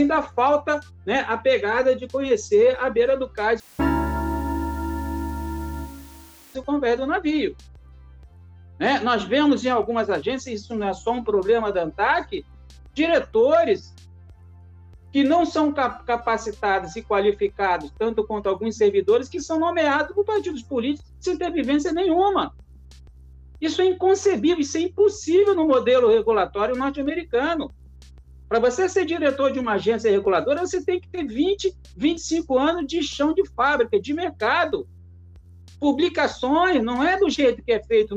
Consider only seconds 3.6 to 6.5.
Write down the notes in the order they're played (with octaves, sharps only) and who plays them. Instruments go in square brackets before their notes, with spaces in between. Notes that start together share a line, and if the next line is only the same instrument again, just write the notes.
[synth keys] D2 C#4 E4 A#5 F6 A6